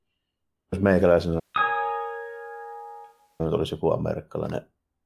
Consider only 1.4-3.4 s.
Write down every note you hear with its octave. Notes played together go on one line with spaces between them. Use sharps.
A#4 C#5 G#5 D#6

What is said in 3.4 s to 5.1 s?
nyt olisi joku amerikkalainen,